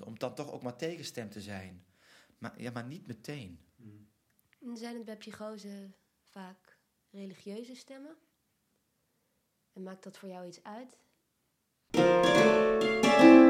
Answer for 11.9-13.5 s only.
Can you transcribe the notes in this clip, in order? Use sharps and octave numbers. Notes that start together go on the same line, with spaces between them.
F3 A#4
C#5 D5
A3 F#4
F5
C#4 D5 E5
C4 E4